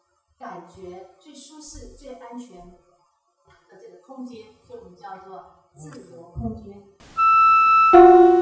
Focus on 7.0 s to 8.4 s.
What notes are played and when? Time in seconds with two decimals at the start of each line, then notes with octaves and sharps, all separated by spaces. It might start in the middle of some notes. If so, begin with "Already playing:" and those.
7.18 E6
7.93 F4 F#4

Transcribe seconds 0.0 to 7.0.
感觉最舒适、最安全的这个空间，就我们叫做自我空间